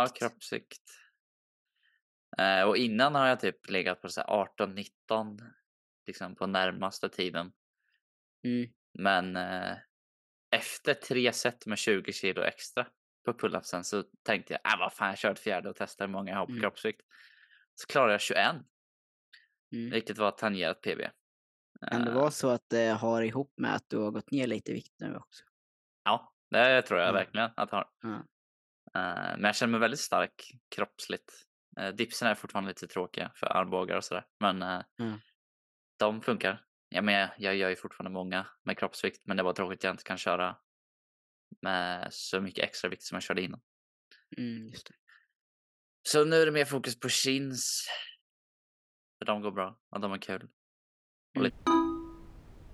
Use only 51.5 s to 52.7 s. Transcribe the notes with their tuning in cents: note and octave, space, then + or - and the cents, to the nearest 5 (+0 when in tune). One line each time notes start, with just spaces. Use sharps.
C#4 -25 E4 +5 D#6 +0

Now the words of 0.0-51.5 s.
vikt? kroppsvikt. Eh, och innan har jag typ legat på så här 18-19 liksom på närmaste tiden. Mm. Men eh, efter tre set med 20 kilo extra på pull-upsen så tänkte jag, äh, vad fan, jag kör ett fjärde och testar hur många jag har på Mm. kroppsvikt. Så klarade jag 21, Mm. vilket var tangerat PB. Kan det Eh, vara så att det har ihop med att du har gått ner lite i vikt nu också? Ja, det tror jag Ja. verkligen att jag har. Eh, men jag känner mig väldigt stark kroppsligt. Uh, dipsen är fortfarande lite tråkiga för armbågar och sådär. Men eh, Ja. De funkar. Ja, men jag, jag gör ju fortfarande många med kroppsvikt. Men det var tråkigt att jag inte kan köra med så mycket extra vikt som jag körde innan. Mm, just det. Så nu är det mer fokus på chins. För de går bra och de är kul. Och Mm.